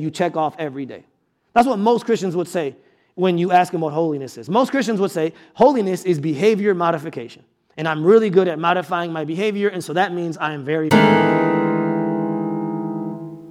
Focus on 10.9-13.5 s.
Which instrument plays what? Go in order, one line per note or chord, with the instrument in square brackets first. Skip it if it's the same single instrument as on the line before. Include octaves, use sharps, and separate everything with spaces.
[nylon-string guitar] D#3 E3 G#3 A3 B3 D4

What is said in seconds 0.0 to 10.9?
you check off every day. That's what most Christians would say when you ask them what holiness is. Most Christians would say holiness is behavior modification. And I'm really good at modifying my behavior, and so that means I am very,